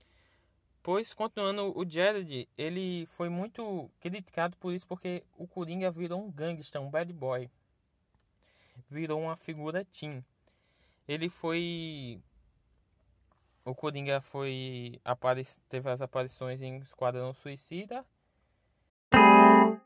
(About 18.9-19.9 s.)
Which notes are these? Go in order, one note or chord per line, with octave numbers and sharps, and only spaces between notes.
G3 A3 C4 G#4 B5